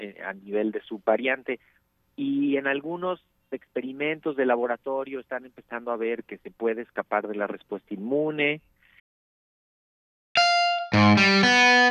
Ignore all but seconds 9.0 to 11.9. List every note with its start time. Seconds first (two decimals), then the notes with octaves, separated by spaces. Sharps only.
10.37 F5
10.93 G#2
11.17 G3
11.43 B3